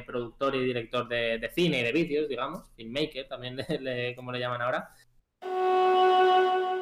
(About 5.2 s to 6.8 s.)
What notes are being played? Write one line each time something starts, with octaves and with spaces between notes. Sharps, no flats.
F#4